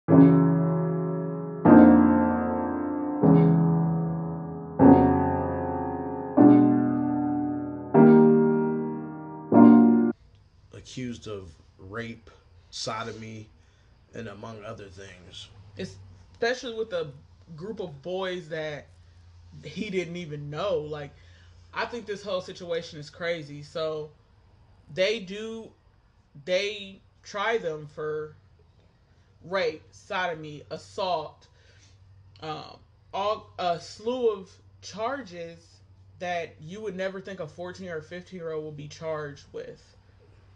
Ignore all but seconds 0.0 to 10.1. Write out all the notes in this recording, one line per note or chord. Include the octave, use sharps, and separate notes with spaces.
F#2 C#3 E3
F2 D3 F3 A#3 D#4
E2 C#3 E3 G#3
F2 C#3 F#3 B3
B2 G#3 B3 D4
D#3 G3 A#3
A#2 F#3 A#3 D4 F4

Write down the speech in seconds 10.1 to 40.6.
accused of rape, sodomy, and among other things. Especially with a group of boys that he didn't even know. Like, I think this whole situation is crazy. So, they do, they try them for rape, sodomy, assault, um, all a slew of charges that you would never think a 14 or 15 year old will be charged with.